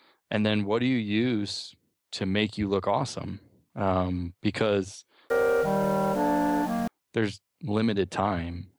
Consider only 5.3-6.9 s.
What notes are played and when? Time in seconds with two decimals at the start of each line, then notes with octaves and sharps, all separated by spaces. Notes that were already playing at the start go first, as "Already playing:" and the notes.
Already playing: F#3 C4 G4 A#4 D5
5.62 D#2 D#3 G3
6.13 D2 D3 F#3 A#3 D4
6.63 D#3 F#3 A#3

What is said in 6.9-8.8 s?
there's limited time.